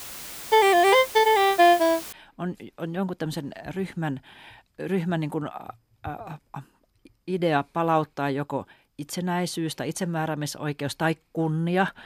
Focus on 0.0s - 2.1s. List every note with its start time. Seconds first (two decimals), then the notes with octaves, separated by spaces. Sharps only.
0.52 A4
0.62 G4
0.73 F4
0.84 G4
0.94 C5
1.15 A4
1.26 A4
1.36 G4
1.58 F4
1.80 E4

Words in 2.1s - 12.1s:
on, on jonkun tämmöisen ryhmän, ryhmän niin kuin, ä, ä, idea palauttaa joko itsenäisyys tai itsemääräämisoikeus tai kunnia